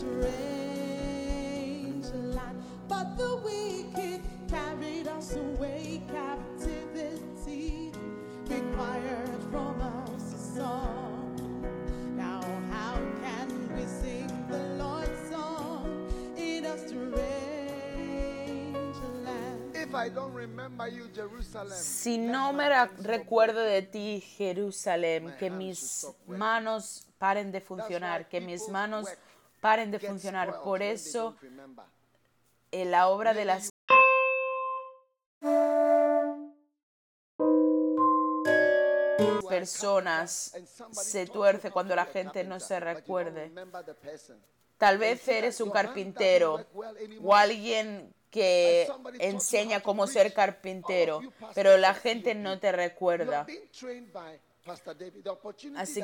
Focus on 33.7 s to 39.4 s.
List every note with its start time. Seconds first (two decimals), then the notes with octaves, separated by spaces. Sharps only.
33.90 C5
35.44 D4 E5
37.40 D#4 B4 C5
37.97 C6
38.45 C#4 D4 F#4 D#5 G#6
39.19 G#3 E4 G#4 A4